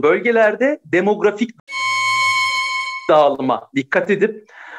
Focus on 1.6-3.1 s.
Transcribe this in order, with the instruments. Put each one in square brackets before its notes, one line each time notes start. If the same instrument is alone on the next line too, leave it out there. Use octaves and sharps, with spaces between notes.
[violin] C6 C#7